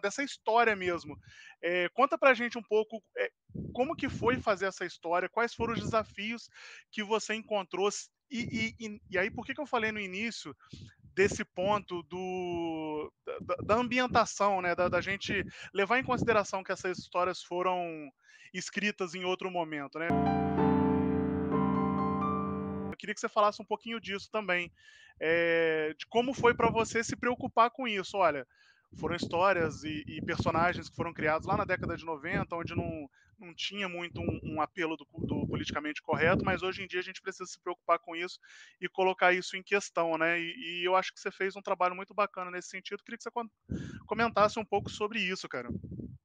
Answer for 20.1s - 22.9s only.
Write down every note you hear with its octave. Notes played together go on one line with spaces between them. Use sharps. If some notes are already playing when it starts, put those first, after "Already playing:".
Already playing: F2 D3 G3 F5
G5
F2 D3 G3 A5
F2 D3 G3 C6
C6
C6
D6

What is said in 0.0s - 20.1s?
Dessa história mesmo. É, conta pra gente um pouco é, como que foi fazer essa história, quais foram os desafios que você encontrou e, e, e, aí, por que, que eu falei no início desse ponto do, da, da ambientação, né? Da, da, gente levar em consideração que essas histórias foram escritas em outro momento, né?